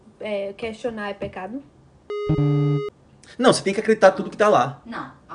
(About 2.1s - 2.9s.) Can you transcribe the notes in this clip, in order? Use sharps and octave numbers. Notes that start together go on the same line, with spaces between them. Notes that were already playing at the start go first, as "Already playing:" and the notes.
Already playing: G#4
D#3
D3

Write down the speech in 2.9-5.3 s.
Não, você tem que acreditar tudo que tá lá. Não,